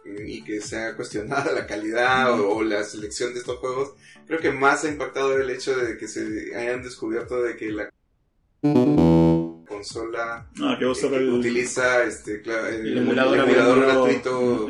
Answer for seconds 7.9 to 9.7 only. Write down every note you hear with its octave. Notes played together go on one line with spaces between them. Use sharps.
D3
B2
D3
E2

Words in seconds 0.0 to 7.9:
y que se ha cuestionada la calidad o, o la selección de estos juegos, creo que más ha impactado el hecho de que se hayan descubierto de que la